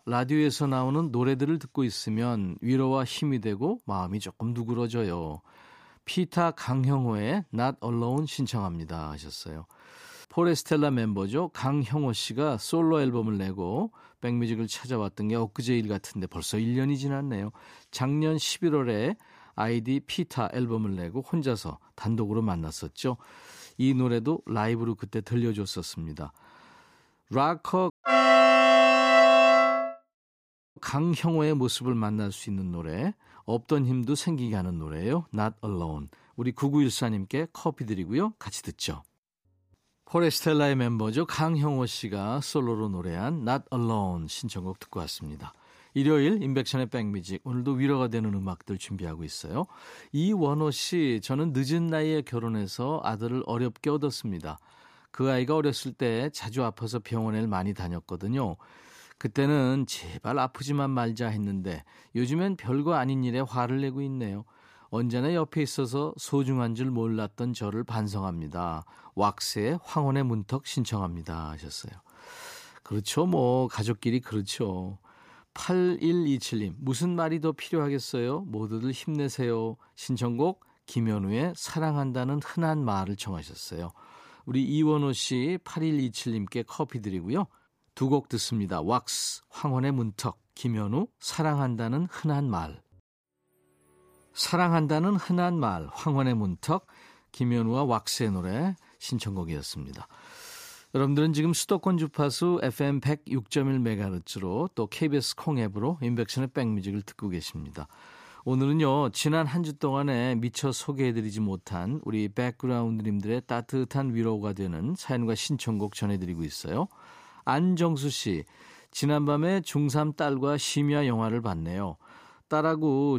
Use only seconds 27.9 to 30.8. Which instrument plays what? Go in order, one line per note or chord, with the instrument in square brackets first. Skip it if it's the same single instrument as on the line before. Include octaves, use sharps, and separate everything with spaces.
[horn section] C4 C#5 E5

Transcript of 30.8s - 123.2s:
강형호의 모습을 만날 수 있는 노래, 없던 힘도 생기게 하는 노래예요. Not Alone. 우리 9914님께 커피 드리고요. 같이 듣죠. 포레스텔라의 멤버죠. 강형호 씨가 솔로로 노래한 Not Alone 신청곡 듣고 왔습니다. 일요일 인백션의 백뮤직 오늘도 위로가 되는 음악들 준비하고 있어요. 이원호 씨 저는 늦은 나이에 결혼해서 아들을 어렵게 얻었습니다. 그 아이가 어렸을 때 자주 아파서 병원에 많이 다녔거든요. 그때는 제발 아프지만 말자 했는데 요즘엔 별거 아닌 일에 화를 내고 있네요. 언제나 옆에 있어서 소중한 줄 몰랐던 저를 반성합니다. 왁스의 황혼의 문턱 신청합니다 하셨어요. 그렇죠. 뭐, 가족끼리 그렇죠. 8127님, 무슨 말이 더 필요하겠어요? 모두들 힘내세요. 신청곡, 김현우의 사랑한다는 흔한 말을 청하셨어요. 우리 이원호 씨 8127님께 커피 드리고요. 두곡 듣습니다. 왁스, 황혼의 문턱, 김현우, 사랑한다는 흔한 말. 사랑한다는 흔한 말, 황혼의 문턱, 김현우와 왁스의 노래 신청곡이었습니다. 여러분들은 지금 수도권 주파수 FM 106.1MHz로 또 KBS 콩 앱으로 인백션의 백뮤직을 듣고 계십니다. 오늘은요, 지난 한주 동안에 미처 소개해드리지 못한 우리 백그라운드님들의 따뜻한 위로가 되는 사연과 신청곡 전해드리고 있어요. 안정수 씨, 지난밤에 중3 딸과 심야 영화를 봤네요. 딸하고